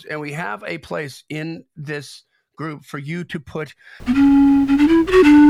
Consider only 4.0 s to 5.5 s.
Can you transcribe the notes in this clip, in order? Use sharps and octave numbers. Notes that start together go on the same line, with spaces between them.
B3
C#4
C#4
D4
E4
G4
F#4
D4